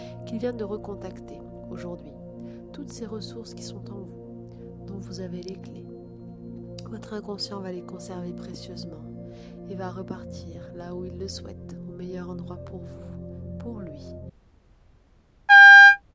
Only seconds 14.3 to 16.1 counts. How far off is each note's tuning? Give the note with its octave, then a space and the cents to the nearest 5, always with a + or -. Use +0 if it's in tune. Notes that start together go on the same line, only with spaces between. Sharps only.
G5 +35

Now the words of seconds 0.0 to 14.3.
qu'il vient de recontacter aujourd'hui. Toutes ces ressources qui sont en vous, dont vous avez les clés. Votre inconscient va les conserver précieusement et va repartir là où il le souhaite, au meilleur endroit pour vous, pour lui,